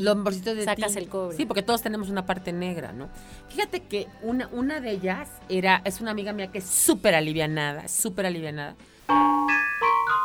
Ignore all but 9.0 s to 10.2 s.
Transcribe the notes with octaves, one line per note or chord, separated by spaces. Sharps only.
D4 B4 G#5 A#5 C#6
D6 G#6 A6 B6 D#7 E7
A#4 A#5 C6 C#6 B6 D7
C6 D#6 F6 F#6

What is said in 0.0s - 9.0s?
Lo mejorcito de Sacas ti. el cobre. Sí, porque todos tenemos una parte negra, ¿no? Fíjate que una, una de ellas era, es una amiga mía que es súper alivianada, súper alivianada.